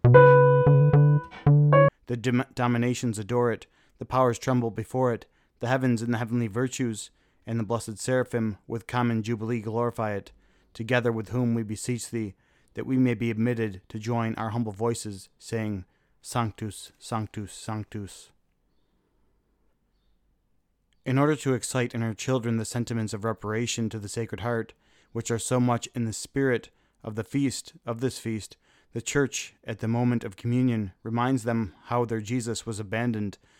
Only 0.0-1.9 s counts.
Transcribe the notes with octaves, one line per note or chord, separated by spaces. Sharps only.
B2
C#3 B4
D3
C#3
D3
D3
D3
C#5